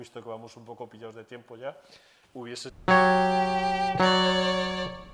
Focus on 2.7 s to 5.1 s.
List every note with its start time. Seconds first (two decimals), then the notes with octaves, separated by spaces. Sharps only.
2.88 F#3 G4 C#5
4.00 F#3 C#5 D5